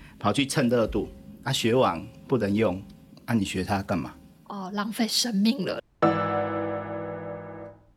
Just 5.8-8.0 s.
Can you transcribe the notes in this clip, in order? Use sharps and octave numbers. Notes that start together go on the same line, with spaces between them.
G#1 E3 D5 F#5 E6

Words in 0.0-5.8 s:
跑去蹭热度。啊，学完不能用，啊，你学它干嘛？哦，浪费生命了。